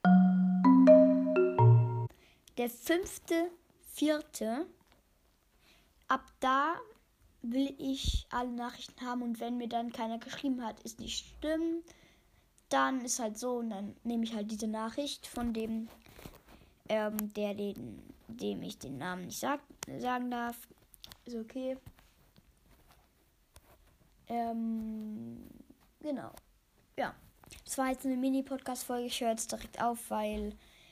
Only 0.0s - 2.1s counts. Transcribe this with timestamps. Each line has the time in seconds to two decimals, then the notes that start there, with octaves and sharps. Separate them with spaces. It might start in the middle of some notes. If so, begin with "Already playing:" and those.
0.05 F#3
0.64 C4
0.87 D#5
1.36 F#4
1.59 A#2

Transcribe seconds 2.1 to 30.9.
Der fünfte, vierte. Ab da will ich alle Nachrichten haben und wenn mir dann keiner geschrieben hat, ist nicht stimmt, dann ist halt so und dann nehme ich halt diese Nachricht von dem ähm, der, den, dem ich den Namen nicht sag, sagen darf. Ist okay. Ähm, genau. Ja. Das war jetzt eine Mini-Podcast-Folge. Ich höre jetzt direkt auf, weil